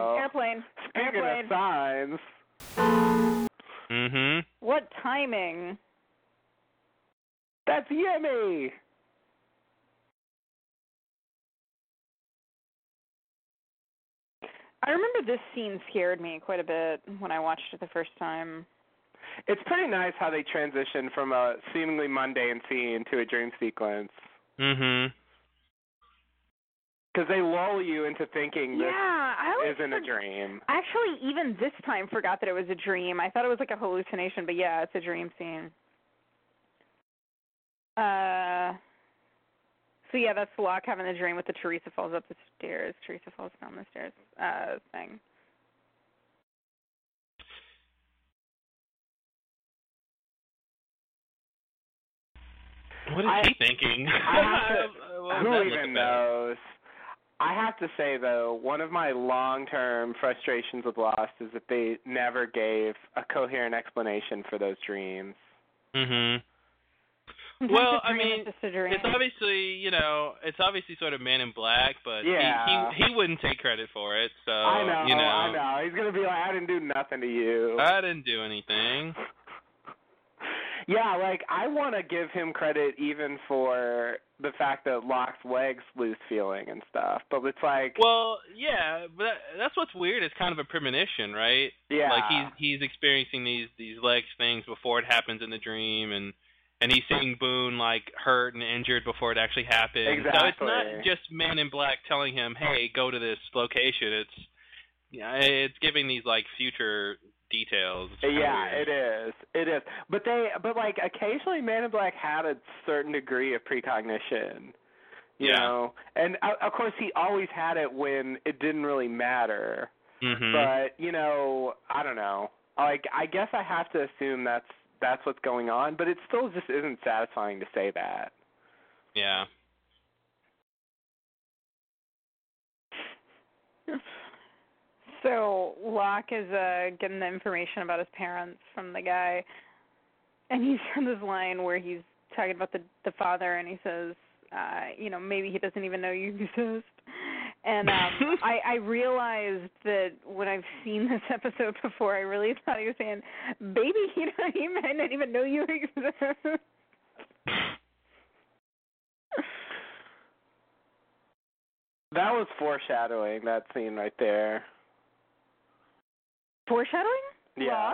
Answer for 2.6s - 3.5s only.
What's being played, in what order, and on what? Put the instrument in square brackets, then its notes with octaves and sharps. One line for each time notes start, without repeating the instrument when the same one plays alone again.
[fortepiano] F2 B4 C6 [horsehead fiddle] A#3 G#4 [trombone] A4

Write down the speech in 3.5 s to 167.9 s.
Mhm. What timing? that's Yemi. I remember this scene scared me quite a bit when I watched it the first time. It's pretty nice how they transition from a seemingly mundane scene to a dream sequence. Mhm. Because they lull you into thinking this Yeah, I always isn't a for- dream. Actually, even this time, forgot that it was a dream. I thought it was like a hallucination, but yeah, it's a dream scene. Uh, so yeah, that's Locke having the dream with the Teresa falls up the stairs, Teresa falls down the stairs uh thing. What is I- he thinking? I have to- What was Who even look knows? I have to say though, one of my long-term frustrations with Lost is that they never gave a coherent explanation for those dreams. Mhm. Well, I mean, is just a dream. It's obviously, you know, it's obviously sort of Man in Black, but Yeah. he, he he wouldn't take credit for it. So I know, you know, I know. He's gonna be like, I didn't do nothing to you. I didn't do anything. yeah, like I want to give him credit even for the fact that Locke's legs lose feeling and stuff, but it's like, Well, yeah, but that's what's weird. It's kind of a premonition, right? yeah, Like he's he's experiencing these these legs things before it happens in the dream, and and he's seeing Boone like hurt and injured before it actually happened. So it's not just Man in Black telling him, "Hey, go to this location." It's yeah, it's giving these like future details. Yeah, weird. it is. It is. But they but like occasionally Man in Black had a certain degree of precognition. You Yeah. know. And uh, of course he always had it when it didn't really matter. Mm-hmm. But, you know, I don't know. Like I guess I have to assume that's that's what's going on, but it still just isn't satisfying to say that. yeah. So Locke is uh getting the information about his parents from the guy, and he's on this line where he's talking about the the father, and he says, uh, you know, maybe he doesn't even know you exist. And um I I realized that when I've seen this episode before, I really thought he was saying, "Baby, you know, he might not even know you exist." That was foreshadowing that scene right there. Foreshadowing? Yeah.